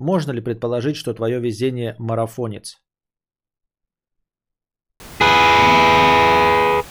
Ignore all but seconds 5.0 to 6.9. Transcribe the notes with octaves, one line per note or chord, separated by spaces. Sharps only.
G#4 B4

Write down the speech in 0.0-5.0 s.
Можно ли предположить, что твое везение марафонец?